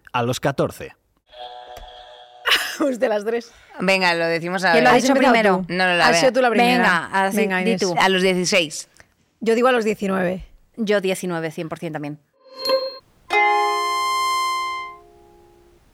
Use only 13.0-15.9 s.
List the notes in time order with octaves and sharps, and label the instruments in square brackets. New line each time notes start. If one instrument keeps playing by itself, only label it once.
[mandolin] F4 G#4 [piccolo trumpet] C6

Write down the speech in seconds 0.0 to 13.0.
A los 14. Pues de las tres. Venga, lo decimos a ¿Quién lo ha dicho primero? tú. No, no, la Has sido tú la primera. Venga, así, di Inés. tú. A los 16. Yo digo a los 19. Yo 19, 100% también.